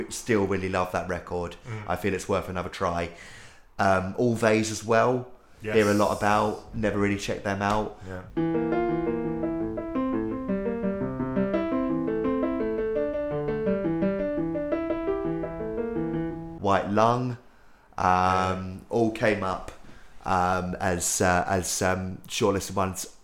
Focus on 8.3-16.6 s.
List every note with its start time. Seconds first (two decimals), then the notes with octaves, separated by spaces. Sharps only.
8.37 E3
8.54 A#3
8.72 F4
8.89 E3
9.06 A#3
9.25 E3
9.43 E4
9.60 A2
9.77 E4
9.95 C4
10.13 A2
10.31 C4
10.48 G3
10.65 A#3
10.83 G3
11.01 C3
11.19 C3
11.36 G3
11.54 E4
11.72 C4
11.90 E3
12.07 A3
12.24 C4
12.43 E4
12.60 A3
12.78 A3
12.95 D4
13.13 D4
13.31 D3
13.48 A3
13.66 G3
13.84 E3
14.02 G3
14.19 D4
14.37 E3
14.55 D4
14.72 E4
14.90 E4
15.07 G4
15.25 E3
15.43 E4
15.60 A3
15.77 A#3
15.96 E3
16.13 E3
16.31 E3